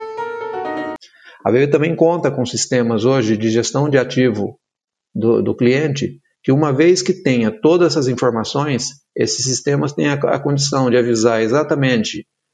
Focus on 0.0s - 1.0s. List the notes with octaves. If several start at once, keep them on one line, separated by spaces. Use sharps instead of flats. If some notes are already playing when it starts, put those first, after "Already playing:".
Already playing: A4
A#4
A4
F#4
D#4
D#4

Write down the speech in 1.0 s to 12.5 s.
A BB também conta com sistemas hoje de gestão de ativo do, do cliente, que uma vez que tenha todas essas informações, esses sistemas têm a, a condição de avisar exatamente